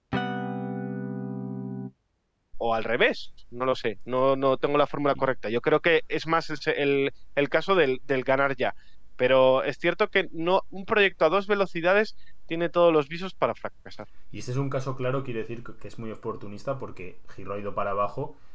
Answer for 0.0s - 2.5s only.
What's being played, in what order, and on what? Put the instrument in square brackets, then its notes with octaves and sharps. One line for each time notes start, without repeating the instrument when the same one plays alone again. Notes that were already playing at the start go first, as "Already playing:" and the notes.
[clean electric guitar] C3 G3 B3 F#5